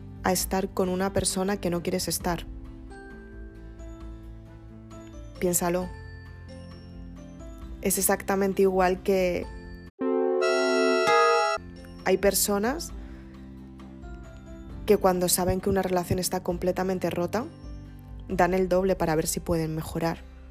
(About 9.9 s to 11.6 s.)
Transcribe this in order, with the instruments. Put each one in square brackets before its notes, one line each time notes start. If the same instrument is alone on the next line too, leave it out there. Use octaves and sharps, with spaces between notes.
[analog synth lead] C4 [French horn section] F#4 A4
[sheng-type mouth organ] E5 E6 F6
[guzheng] G#4 [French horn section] A#4 [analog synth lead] G#5